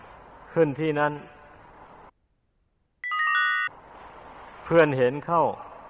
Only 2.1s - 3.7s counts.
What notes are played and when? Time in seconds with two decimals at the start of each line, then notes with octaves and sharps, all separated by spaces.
3.04 B6
3.11 D#6
3.19 A#6
3.27 D6
3.35 F#6